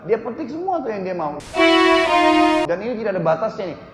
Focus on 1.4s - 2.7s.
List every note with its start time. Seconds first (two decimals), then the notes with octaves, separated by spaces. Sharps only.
1.56 E4 F#4
2.08 D#4 F4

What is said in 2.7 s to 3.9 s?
Dan ini tidak ada batasnya nih.